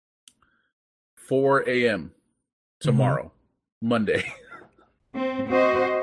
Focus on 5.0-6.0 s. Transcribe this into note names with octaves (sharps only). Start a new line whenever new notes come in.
C4
C4 F#4 C5 D#5